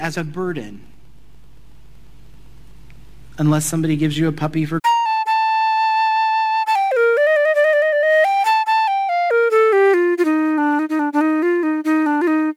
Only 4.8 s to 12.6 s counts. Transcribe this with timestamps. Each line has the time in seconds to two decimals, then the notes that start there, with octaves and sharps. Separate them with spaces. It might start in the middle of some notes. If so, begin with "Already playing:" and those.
4.84 A#5
5.06 A5
5.26 A5
6.67 A5
6.75 G5
6.91 C5
6.96 A#4
7.17 D5
7.27 D#5
7.36 D5
7.45 D#5
7.55 D5
7.64 D#5
7.73 D5
7.82 D#5
7.92 D5
8.03 D#5
8.24 G5
8.45 A5
8.66 A5
8.88 G5
9.09 F5
9.31 A#4
9.51 A4
9.73 G4
9.94 F4
10.18 F4
10.25 D#4
10.58 D4
10.79 D#4
10.89 D#4
10.99 D4
11.13 D4
11.21 D#4
11.42 F4
11.63 D#4
11.85 D#4
12.06 D4
12.22 F4
12.27 D#4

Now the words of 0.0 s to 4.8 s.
as a burden. Unless somebody gives you a puppy for